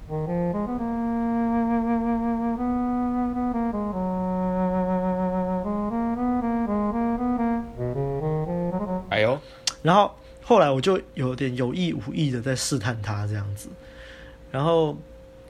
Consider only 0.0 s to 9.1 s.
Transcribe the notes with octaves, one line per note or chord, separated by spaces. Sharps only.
D#3
F3
G#3
B3
A#3
B3
B3
A#3
G#3
F#3
G#3
A#3
B3
A#3
G#3
A#3
B3
A#3
B2
C#3
D#3
F3
F#3
G#3
F#3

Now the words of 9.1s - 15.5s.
哎呦！然后后来我就有点有意无意的在试探他这样子，然后